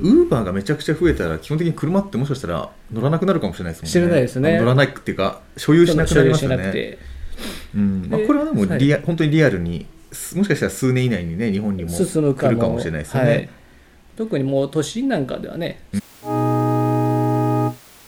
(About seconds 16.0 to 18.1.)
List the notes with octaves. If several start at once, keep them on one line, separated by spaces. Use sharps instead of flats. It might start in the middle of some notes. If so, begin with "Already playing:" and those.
B2 D#4 G#4